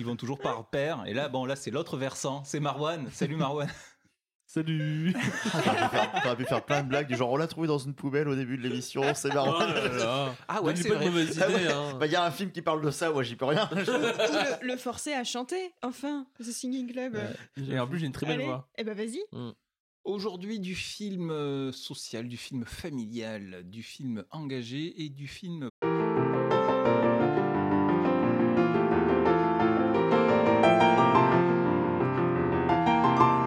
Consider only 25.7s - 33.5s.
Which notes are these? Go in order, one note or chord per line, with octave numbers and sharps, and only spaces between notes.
E3 G4 A#4
A3
C3
C4
G3 A4 C5
C4 A4 C5
A#2 A#4 D5
A#2 A#4 D5
D3 F4
G3
G2
G2
F3 G4
C4
A#2
A#2
E3 F4
A3 G4
E2 F4
C4 G4
E3 F4 A4
A3
A2 F4 A4
C4
E3 G4 A#4
A#3 A4 C5
A2 A#4 D5
A2 A#4 D5
F3 E5 G5
A#3 G5 A#5
C3 A#5 D6
C3 A5 C6
F3
A#3
G2
G2
C3
F3
E2
E2
E3 F5 A5
A#3 G5 A#5
C3 A5 C6
D6
C3 A5 C6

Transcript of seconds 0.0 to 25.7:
ils vont toujours par paire. Et là, bon, là, c'est l'autre versant. C'est Marwan. Salut Marwan. Salut T'aurais pu, faire, t'aurais pu faire plein de blagues du genre on l'a trouvé dans une poubelle au début de l'émission, c'est marrant. Ah ouais, Donne-lui c'est pas de vrai. mauvaise Ah idée, ouais. hein. Bah, il y a un film qui parle de ça, moi j'y peux rien. Le, le forcer à chanter, enfin, The Singing Club. Ouais. Et en plus, j'ai une très belle Allez, voix. eh ben vas-y. Aujourd'hui, du film euh, social, du film familial, du film engagé et du film